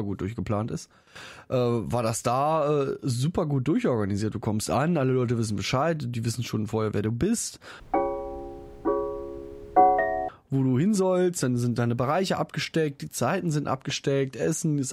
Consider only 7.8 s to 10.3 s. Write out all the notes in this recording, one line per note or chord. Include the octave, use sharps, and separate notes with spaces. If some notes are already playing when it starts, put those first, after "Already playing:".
C#4 F4 G#4 C#5 G5
C#4 F4 G#4 C#5
C#4 F4 G#4 C#5 F#5
E5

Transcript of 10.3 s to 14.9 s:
wo du hin sollst, dann sind deine Bereiche abgesteckt, die Zeiten sind abgesteckt, Essen ist